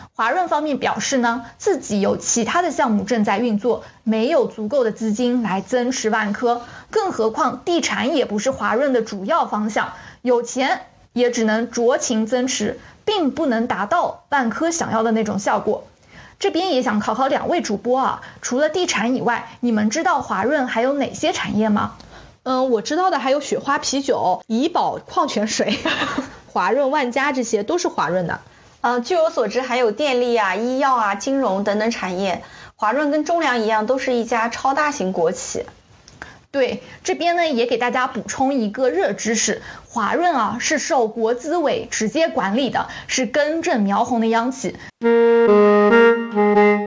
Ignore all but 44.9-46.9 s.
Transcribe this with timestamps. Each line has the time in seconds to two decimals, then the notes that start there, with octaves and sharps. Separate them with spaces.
45.04 A#3
45.48 G#3
45.91 A#3
46.35 G#3
46.56 G#3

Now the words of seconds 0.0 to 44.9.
华润方面表示呢，自己有其他的项目正在运作，没有足够的资金来增持万科。更何况地产也不是华润的主要方向，有钱也只能酌情增持，并不能达到万科想要的那种效果。这边也想考考两位主播啊，除了地产以外，你们知道华润还有哪些产业吗？嗯，我知道的还有雪花啤酒、怡宝矿泉水、华润万家，这些都是华润的。嗯，据我所知，还有电力啊、医药啊、金融等等产业。华润跟中粮一样，都是一家超大型国企。对，这边呢也给大家补充一个热知识，华润啊是受国资委直接管理的，是根正苗红的央企。